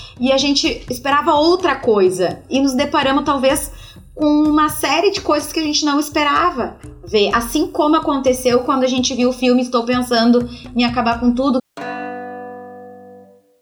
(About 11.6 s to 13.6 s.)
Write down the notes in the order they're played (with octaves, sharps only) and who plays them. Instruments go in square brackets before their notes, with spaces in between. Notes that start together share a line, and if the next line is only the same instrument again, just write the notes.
[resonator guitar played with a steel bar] G2 B3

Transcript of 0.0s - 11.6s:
E a gente esperava outra coisa e nos deparamos talvez com uma série de coisas que a gente não esperava ver. Assim como aconteceu quando a gente viu o filme Estou Pensando em Acabar com Tudo,